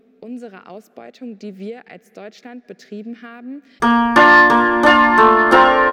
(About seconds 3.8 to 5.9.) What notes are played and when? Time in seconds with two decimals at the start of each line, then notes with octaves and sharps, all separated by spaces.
3.82 A#3
4.16 D4 F4
4.50 A#3
4.83 D4 F4
5.18 A3
5.51 C4 F4 A#4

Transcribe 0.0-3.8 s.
unserer Ausbeutung, die wir als Deutschland betrieben haben